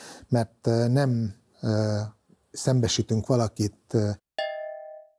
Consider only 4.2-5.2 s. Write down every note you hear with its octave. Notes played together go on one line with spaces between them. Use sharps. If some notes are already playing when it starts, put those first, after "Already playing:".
D#5 E5 G5 A6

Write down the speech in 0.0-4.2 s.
Mert nem szembesítünk valakit